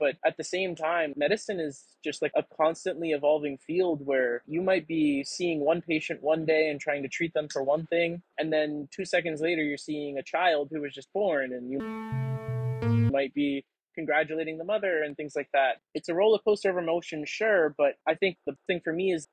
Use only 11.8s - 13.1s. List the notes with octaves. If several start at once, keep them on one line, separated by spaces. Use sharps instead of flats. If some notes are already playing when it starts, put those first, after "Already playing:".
Already playing: A3
C3
B2
A2 A#3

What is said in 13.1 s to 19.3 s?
might be congratulating the mother and things like that. It's a roller coaster of emotion, sure, but I think the thing for me is